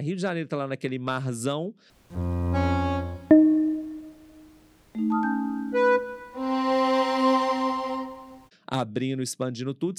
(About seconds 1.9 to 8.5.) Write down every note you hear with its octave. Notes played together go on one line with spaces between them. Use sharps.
F2
C#4
D#4
A3 D#4
A5 D#6 F6
C#4 G#5 G6
B4
C4 A#5 C6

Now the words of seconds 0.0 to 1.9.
Rio de Janeiro está lá naquele marzão,